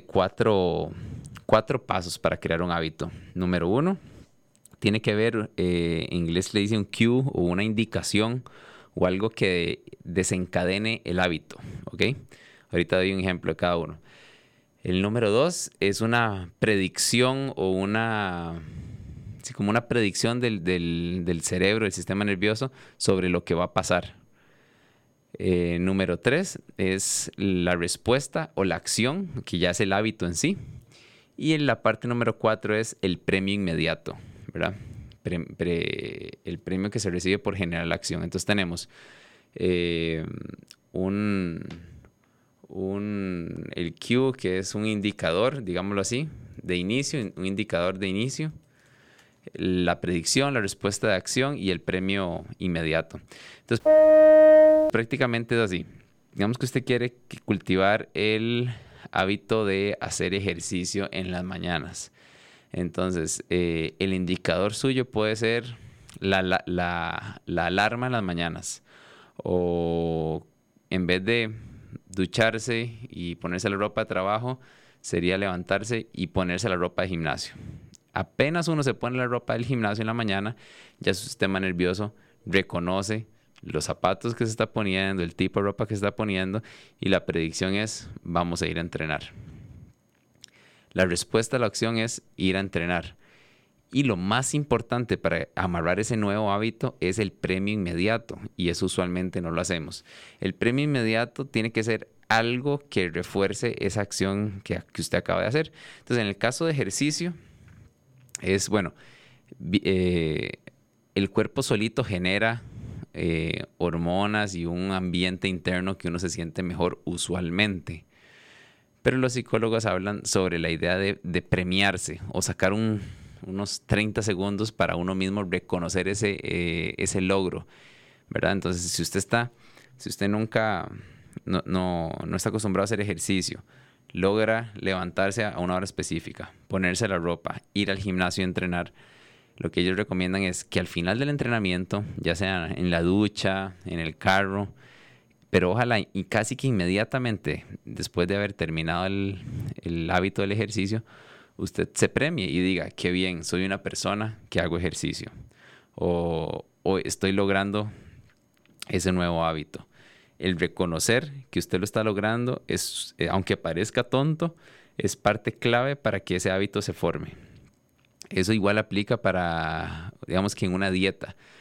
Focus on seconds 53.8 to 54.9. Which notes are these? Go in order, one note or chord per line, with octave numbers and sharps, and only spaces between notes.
D#4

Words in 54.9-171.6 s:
prácticamente es así. Digamos que usted quiere cultivar el hábito de hacer ejercicio en las mañanas. Entonces, eh, el indicador suyo puede ser la, la, alarma en las mañanas. O en vez de ducharse y ponerse la ropa de trabajo, sería levantarse y ponerse la ropa de gimnasio. Apenas uno se pone la ropa del gimnasio en la mañana, ya su sistema nervioso reconoce los zapatos que se está poniendo, el tipo de ropa que se está poniendo y la predicción es vamos a ir a entrenar. La respuesta a la acción es ir a entrenar. Y lo más importante para amarrar ese nuevo hábito es el premio inmediato. Y eso usualmente no lo hacemos. El premio inmediato tiene que ser algo que refuerce esa acción que, usted acaba de hacer. Entonces, en el caso de ejercicio, es bueno, eh, el cuerpo solito genera eh, hormonas y un ambiente interno que uno se siente mejor usualmente. Pero los psicólogos hablan sobre la idea de, premiarse o sacar unos 30 segundos para uno mismo reconocer ese, eh, ese logro, ¿verdad? Entonces, si usted está, si usted nunca, no, no, no está acostumbrado a hacer ejercicio, logra levantarse a una hora específica, ponerse la ropa, ir al gimnasio y entrenar, lo que ellos recomiendan es que al final del entrenamiento, ya sea en la ducha, en el carro, pero ojalá y casi que inmediatamente después de haber terminado el, hábito del ejercicio, usted se premie y diga, qué bien, soy una persona que hago ejercicio. O, estoy logrando ese nuevo hábito. El reconocer que usted lo está logrando, es, eh, aunque parezca tonto, es parte clave para que ese hábito se forme. Eso igual aplica para, digamos que en una dieta.